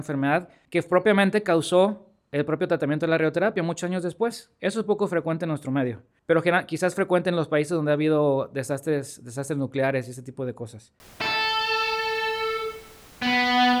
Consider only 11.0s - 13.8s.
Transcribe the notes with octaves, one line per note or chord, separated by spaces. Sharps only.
A4
B3